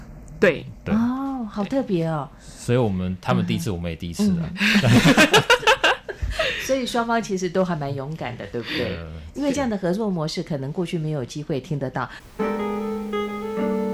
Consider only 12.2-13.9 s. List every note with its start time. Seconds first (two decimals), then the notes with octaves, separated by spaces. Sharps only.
12.39 G#3 B3 D4 G4 A4 A#4
12.59 G#4
12.79 A4
13.13 G#4
13.28 G#4
13.42 A4
13.57 G3 A#3 D4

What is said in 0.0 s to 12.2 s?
对对哦，好特别哦。所以我们他们第一次，我们也第一次啊。所以双方其实都还蛮勇敢的，对不对？因为这样的合作模式，可能过去没有机会听得到。